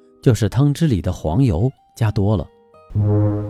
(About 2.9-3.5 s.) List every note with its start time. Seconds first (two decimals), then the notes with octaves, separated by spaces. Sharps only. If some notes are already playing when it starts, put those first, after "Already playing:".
2.95 G#2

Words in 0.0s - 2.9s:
就是汤汁里的黄油加多了。